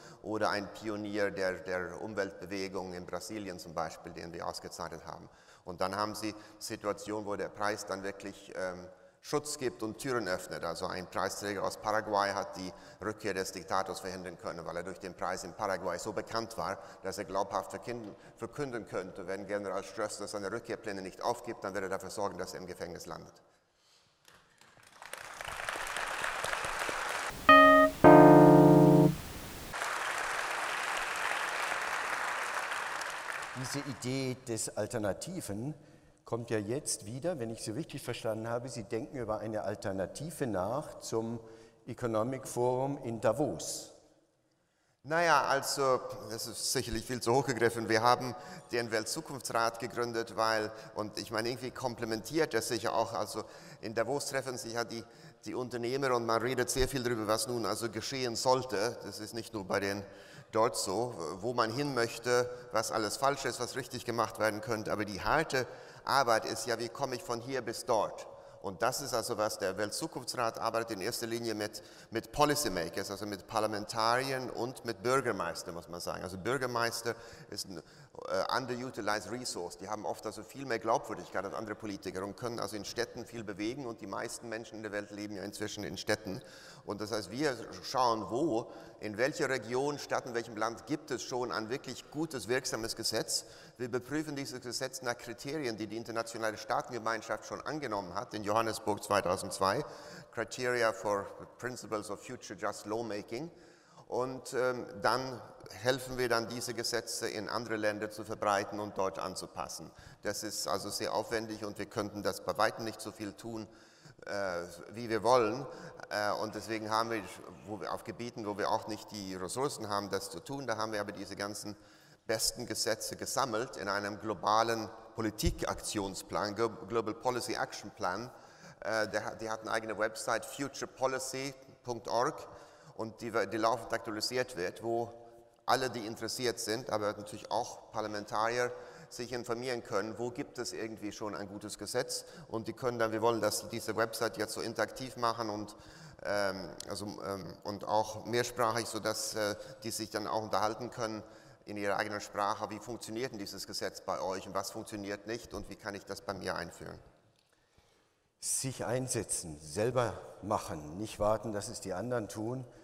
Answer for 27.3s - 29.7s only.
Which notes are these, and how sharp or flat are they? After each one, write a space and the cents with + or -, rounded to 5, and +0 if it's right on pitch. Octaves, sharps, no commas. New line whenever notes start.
C#4 +0 D#5 +0
D3 +0 F3 +0 D#4 +0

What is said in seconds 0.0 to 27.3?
oder ein Pionier der, der Umweltbewegung in Brasilien zum Beispiel, den wir ausgezeichnet haben. Und dann haben sie Situationen, wo der Preis dann wirklich ähm, Schutz gibt und Türen öffnet. Also ein Preisträger aus Paraguay hat die Rückkehr des Diktators verhindern können, weil er durch den Preis in Paraguay so bekannt war, dass er glaubhaft verkünden könnte, wenn General Strössler seine Rückkehrpläne nicht aufgibt, dann wird er dafür sorgen, dass er im Gefängnis landet.